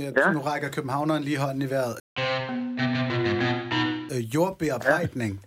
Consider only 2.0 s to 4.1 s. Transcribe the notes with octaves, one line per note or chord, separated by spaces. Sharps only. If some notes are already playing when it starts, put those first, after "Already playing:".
C3 C5
B3
C3 B3
C3
B2 F4
G#2
B2 C4
B2 D#4